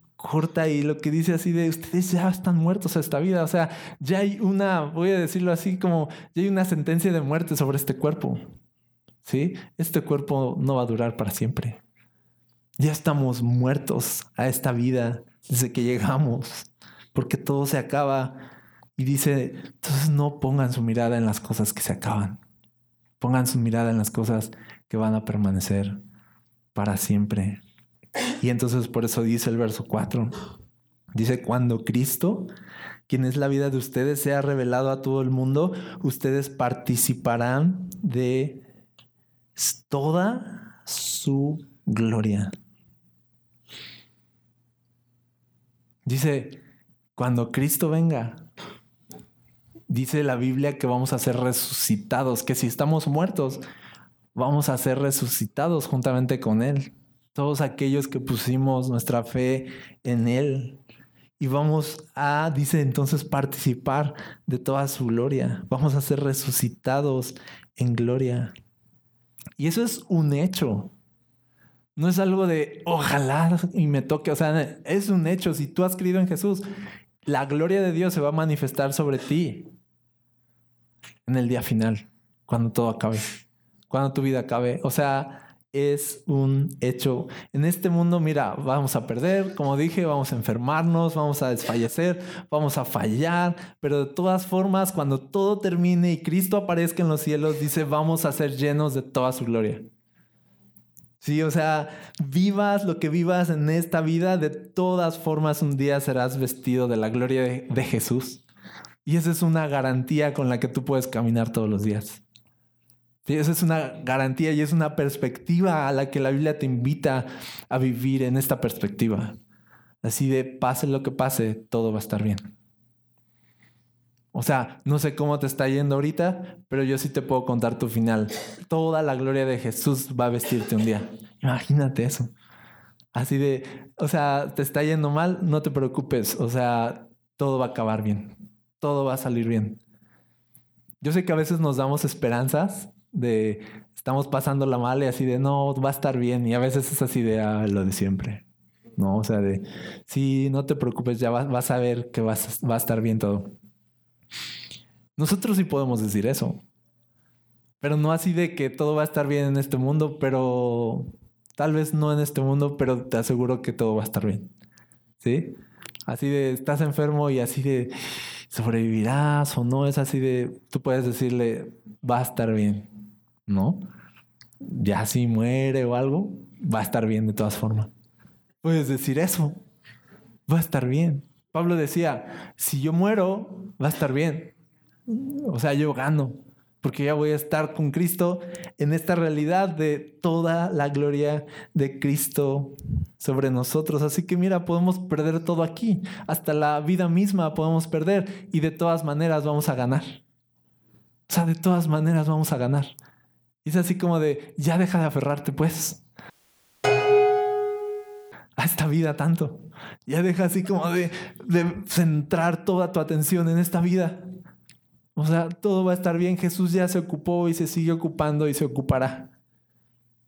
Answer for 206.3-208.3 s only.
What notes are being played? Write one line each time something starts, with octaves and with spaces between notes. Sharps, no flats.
G#4 F#5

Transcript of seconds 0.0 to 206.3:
corta y lo que dice así de ustedes ya están muertos a esta vida. O sea, ya hay una, voy a decirlo así como, ya hay una sentencia de muerte sobre este cuerpo. ¿Sí? Este cuerpo no va a durar para siempre. Ya estamos muertos a esta vida desde que llegamos, porque todo se acaba. Y dice, entonces no pongan su mirada en las cosas que se acaban, pongan su mirada en las cosas que van a permanecer para siempre. Y entonces por eso dice el verso 4, dice, cuando Cristo, quien es la vida de ustedes, sea revelado a todo el mundo, ustedes participarán de toda su gloria. Dice, cuando Cristo venga, dice la Biblia que vamos a ser resucitados, que si estamos muertos, vamos a ser resucitados juntamente con Él. Todos aquellos que pusimos nuestra fe en Él. Y vamos a, dice entonces, participar de toda su gloria. Vamos a ser resucitados en gloria. Y eso es un hecho. No es algo de ojalá y me toque. O sea, es un hecho. Si tú has creído en Jesús, la gloria de Dios se va a manifestar sobre ti en el día final, cuando todo acabe, cuando tu vida acabe. O sea, es un hecho. En este mundo, mira, vamos a perder, como dije, vamos a enfermarnos, vamos a desfallecer, vamos a fallar, pero de todas formas, cuando todo termine y Cristo aparezca en los cielos, dice, vamos a ser llenos de toda su gloria. Sí, o sea, vivas lo que vivas en esta vida, de todas formas un día serás vestido de la gloria de, Jesús. Y esa es una garantía con la que tú puedes caminar todos los días. Esa es una garantía y es una perspectiva a la que la Biblia te invita a vivir en esta perspectiva. Así de pase lo que pase, todo va a estar bien. O sea, no sé cómo te está yendo ahorita, pero yo sí te puedo contar tu final. Toda la gloria de Jesús va a vestirte un día. Imagínate eso. Así de, o sea, te está yendo mal, no te preocupes. O sea, todo va a acabar bien. Todo va a salir bien. Yo sé que a veces nos damos esperanzas de estamos pasando la mal y así de no, va a estar bien. Y a veces es así de ah, lo de siempre. No, o sea, de sí, no te preocupes, ya vas, a ver que va a estar bien todo. Nosotros sí podemos decir eso. Pero no así de que todo va a estar bien en este mundo, pero tal vez no en este mundo, pero te aseguro que todo va a estar bien. ¿Sí? Así de estás enfermo y así de sobrevivirás o no, es así de tú puedes decirle va a estar bien, ¿no? Ya si muere o algo, va a estar bien de todas formas. Puedes decir eso, va a estar bien. Pablo decía, si yo muero, va a estar bien. O sea, yo gano, porque ya voy a estar con Cristo en esta realidad de toda la gloria de Cristo sobre nosotros. Así que mira, podemos perder todo aquí, hasta la vida misma podemos perder y de todas maneras vamos a ganar. O sea, de todas maneras vamos a ganar. Y es así como de, ya deja de aferrarte pues